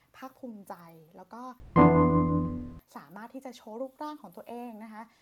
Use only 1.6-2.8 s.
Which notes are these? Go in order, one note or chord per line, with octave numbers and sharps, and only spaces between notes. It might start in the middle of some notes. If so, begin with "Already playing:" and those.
F2 E3 B3 D4 C6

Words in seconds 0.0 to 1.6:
ภาคภูมิใจแล้วก็